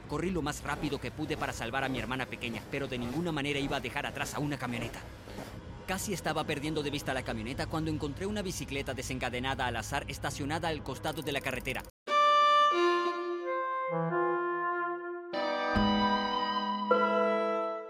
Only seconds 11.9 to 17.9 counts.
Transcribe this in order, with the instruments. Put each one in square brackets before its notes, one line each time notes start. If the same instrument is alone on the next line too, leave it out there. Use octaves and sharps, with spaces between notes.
[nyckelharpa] D5
F4
[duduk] C5
E3
F4
[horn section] G3 B3 D#4 [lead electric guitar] D5
[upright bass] G#3 [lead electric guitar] B5
[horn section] E4 A4 E5 [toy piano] B4